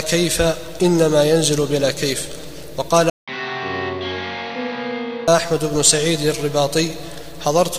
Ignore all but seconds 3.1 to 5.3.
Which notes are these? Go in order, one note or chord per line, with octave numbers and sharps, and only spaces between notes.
C3 F#4
F#2
A#3 C#4
B3